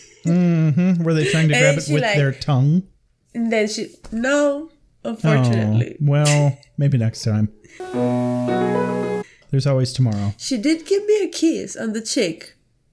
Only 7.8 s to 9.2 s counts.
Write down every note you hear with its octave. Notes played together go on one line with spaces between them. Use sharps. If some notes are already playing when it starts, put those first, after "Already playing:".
Already playing: F#4
B2 B3
B2 F#3 B3 F#4
G#4
B4
G#4
F#3 B3 G#4